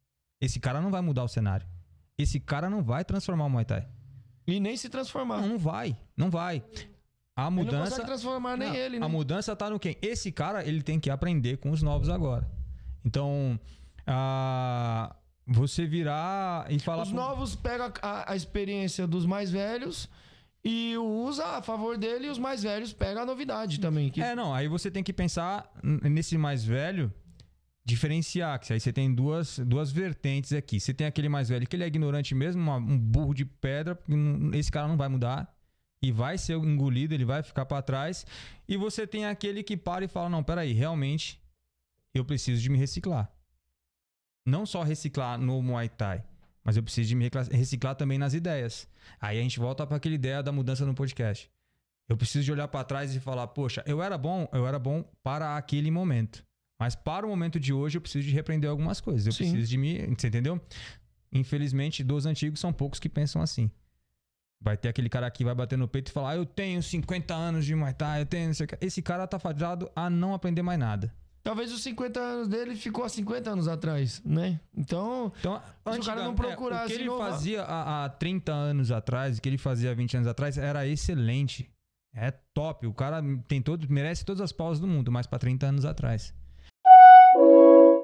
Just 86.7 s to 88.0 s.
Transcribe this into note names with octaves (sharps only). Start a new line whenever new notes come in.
F#5
C#4 E4 B4 C#5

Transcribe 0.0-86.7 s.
Esse cara não vai mudar o cenário. Esse cara não vai transformar o Muay Thai. E nem se transformar. Não, não vai. Não vai. A Ele não mudança. consegue transformar nem Não, ele, né? A mudança tá no quem? Esse cara, ele tem que aprender com os novos agora. Então, ah, você virar e falar. Os pro- novos pegam a, a experiência dos mais velhos e usa a favor dele e os mais velhos pegam a novidade também. Que É, não. Aí você tem que pensar nesse mais velho, diferenciar. Que aí você tem duas, duas vertentes aqui. Você tem aquele mais velho que ele é ignorante mesmo, uma- um burro de pedra, esse cara não vai mudar. E vai ser engolido, ele vai ficar pra trás. E você tem aquele que para e fala: Não, peraí, realmente eu preciso de me reciclar. Não só reciclar no Muay Thai, mas eu preciso de me reciclar também nas ideias. Aí a gente volta para aquela ideia da mudança no podcast. Eu preciso de olhar para trás e falar, poxa, eu era bom, eu era bom para aquele momento. Mas para o momento de hoje eu preciso de repreender algumas coisas. Eu Sim. preciso de me, você entendeu? Infelizmente, dos antigos são poucos que pensam assim. Vai ter aquele cara que vai bater no peito e falar: ah, "Eu tenho 50 anos de Muay Thai, eu tenho não sei o quê." Esse cara tá fadado a não aprender mais nada. Talvez os 50 anos dele ficou há 50 anos atrás, né? Então, Então, Se o cara não antigamente, procurasse o que ele inovar- fazia há, há 30 anos atrás, o que ele fazia há 20 anos atrás, era excelente. É top. O cara tem todo, merece todas as pausas do mundo, mas para 30 anos atrás.